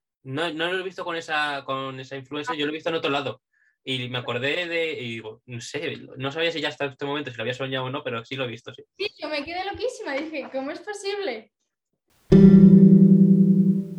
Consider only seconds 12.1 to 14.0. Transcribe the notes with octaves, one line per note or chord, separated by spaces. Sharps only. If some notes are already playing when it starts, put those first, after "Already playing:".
E3 F#3 G3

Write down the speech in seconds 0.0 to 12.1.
No, no lo he visto con esa, con esa influencia, yo lo he visto en otro lado. Y me acordé de, y digo, no sé, no sabía si ya hasta este momento si lo había soñado o no, pero sí lo he visto, sí. Sí, yo me quedé loquísima, dije, ¿cómo es posible?